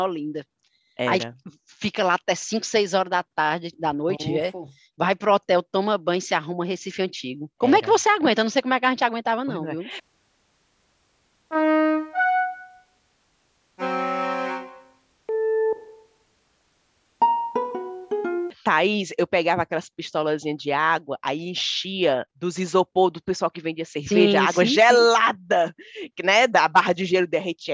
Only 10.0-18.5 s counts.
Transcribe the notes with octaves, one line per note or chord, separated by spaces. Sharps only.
D#4
F#5
F#3 C4
A4
A#5
B4
F#4
G#4
F4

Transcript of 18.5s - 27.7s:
Thaís, eu pegava aquelas pistolazinhas de água, aí enchia dos isopor do pessoal que vendia cerveja, Sim, água sim, sim. gelada, que, né, da barra de gelo derretia.